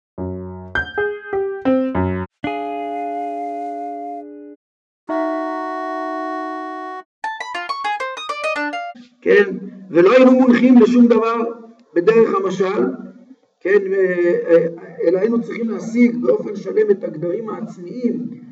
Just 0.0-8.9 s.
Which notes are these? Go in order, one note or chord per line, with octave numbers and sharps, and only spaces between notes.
F#2
G6
G#4
G4
C4
F#2
D4 G#4 F5
D#4 F#4 E5
A5
B5
F4
C#6
G#4
C5
D#6
D5
D#5
D4
F5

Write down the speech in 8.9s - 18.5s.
כן, ולא היינו מונחים לשום דבר בדרך המשל, כן, אלא היינו צריכים להשיג באופן שלם את הגדרים העצמיים